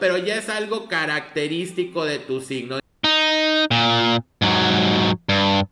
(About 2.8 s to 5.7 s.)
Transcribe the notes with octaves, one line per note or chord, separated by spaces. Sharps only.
D#4
A#2
G#2 F#3
G2